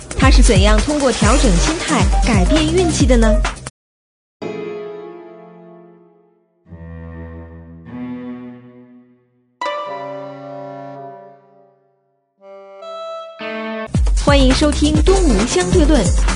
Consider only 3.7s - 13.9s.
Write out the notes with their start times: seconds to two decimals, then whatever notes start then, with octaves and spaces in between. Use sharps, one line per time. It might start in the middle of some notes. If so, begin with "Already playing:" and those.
4.42 F3 A3 E4 G#4
6.68 E2
7.88 B2
9.61 D5 B5
9.87 C#3 G3
12.39 G3
12.81 E5
13.41 A3 D#4